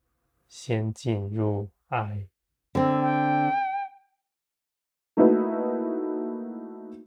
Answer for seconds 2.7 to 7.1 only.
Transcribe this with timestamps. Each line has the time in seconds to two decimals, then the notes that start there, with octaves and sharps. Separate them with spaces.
2.75 D3 C4
3.03 G5
5.17 A3 A#3 D#4 E4 F#4 B4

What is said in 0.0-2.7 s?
先进入爱